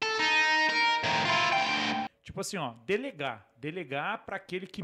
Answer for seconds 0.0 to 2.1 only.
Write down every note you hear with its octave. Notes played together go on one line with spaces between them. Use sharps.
A4
D#4
A#4
A2 D#3
E4 F4
D2 G5